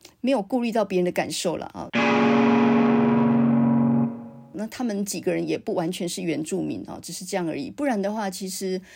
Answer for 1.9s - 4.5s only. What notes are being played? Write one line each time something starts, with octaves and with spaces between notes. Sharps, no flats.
A#2 C#3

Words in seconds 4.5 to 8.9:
那他们几个人也不完全是原住民哦，只是这样而已。不然的话，其实